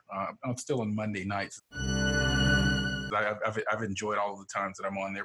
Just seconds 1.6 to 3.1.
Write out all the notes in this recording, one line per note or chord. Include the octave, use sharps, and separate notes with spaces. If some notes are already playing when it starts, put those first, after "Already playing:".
C2 D3 F#6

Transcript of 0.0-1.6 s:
Uh, I'm still on Monday nights.